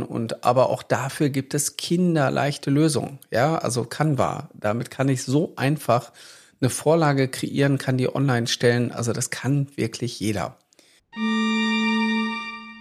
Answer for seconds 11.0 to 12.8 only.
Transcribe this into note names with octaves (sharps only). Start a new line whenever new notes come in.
A3 A#5 D6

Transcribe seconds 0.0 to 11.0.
Und aber auch dafür gibt es kinderleichte Lösungen. Ja, also Canva. Damit kann ich so einfach eine Vorlage kreieren, kann die online stellen. Also das kann wirklich jeder.